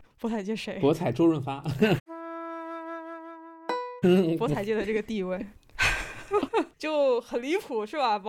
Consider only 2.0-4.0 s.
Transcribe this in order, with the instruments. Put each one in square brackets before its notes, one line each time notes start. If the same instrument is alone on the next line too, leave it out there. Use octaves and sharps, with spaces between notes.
[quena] E4
[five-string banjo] B4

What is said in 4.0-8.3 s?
博彩界的这个地位。就很离谱，是吧？